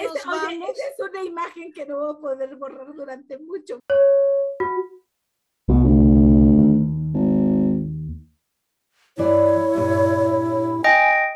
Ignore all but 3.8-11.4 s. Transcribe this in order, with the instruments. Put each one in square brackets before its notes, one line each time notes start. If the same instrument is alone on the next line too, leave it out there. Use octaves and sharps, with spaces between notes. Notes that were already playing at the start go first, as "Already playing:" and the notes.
[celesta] C#5
F#4
[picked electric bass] C2 [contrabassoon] B2
[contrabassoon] D2
[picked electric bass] D#2
[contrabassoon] G#1
[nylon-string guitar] G2 E3 D5 [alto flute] E4 [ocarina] C#5
[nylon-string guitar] G2 A#2 G3
[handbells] D#5 G5 [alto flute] G#5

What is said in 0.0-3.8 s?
nos vamos? es una imagen que no voy a poder borrar durante mucho,